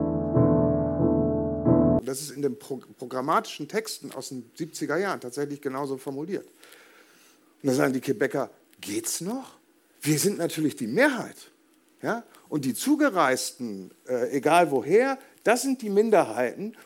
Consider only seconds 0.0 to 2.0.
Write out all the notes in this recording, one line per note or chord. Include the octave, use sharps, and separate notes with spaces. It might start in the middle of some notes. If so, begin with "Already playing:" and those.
Already playing: E2 D3 A3 E4
E2 D3 A3 E4
E2 D3 A3 E4
E2 D3 A3 E4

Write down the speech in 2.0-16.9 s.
Und das ist in den pro programmatischen Texten aus den 70er Jahren tatsächlich genauso formuliert. Und dann sagen die Quebecer, geht's noch? Wir sind natürlich die Mehrheit. Ja? Und die Zugereisten, äh, egal woher, das sind die Minderheiten.